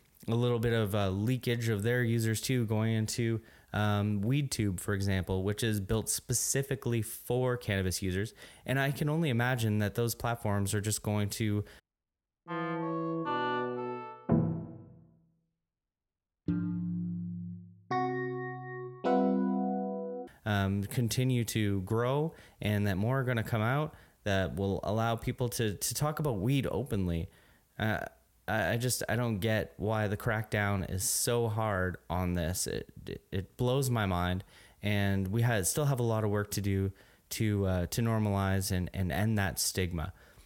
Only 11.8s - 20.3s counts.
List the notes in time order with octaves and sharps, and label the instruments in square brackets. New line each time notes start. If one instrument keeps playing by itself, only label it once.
[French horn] E3 [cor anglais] F3
[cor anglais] C#5
[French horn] B2 [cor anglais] D4
[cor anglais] A4
[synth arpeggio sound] B1 G#2 C3 E3 A#3
[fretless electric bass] G#2 F3 D4
[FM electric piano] C3 F#4 C#6 A#6
G3 C4 F4 B4 E5 F#5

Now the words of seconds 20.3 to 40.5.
um, continue to grow, and that more are going to come out that will allow people to to talk about weed openly. Uh, I just I don't get why the crackdown is so hard on this. It it, it blows my mind, and we had, still have a lot of work to do to uh, to normalize and, and end that stigma.